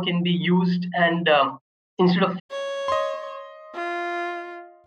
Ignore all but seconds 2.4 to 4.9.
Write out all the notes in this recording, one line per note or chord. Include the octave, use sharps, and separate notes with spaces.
C#5
D#5 C6
F4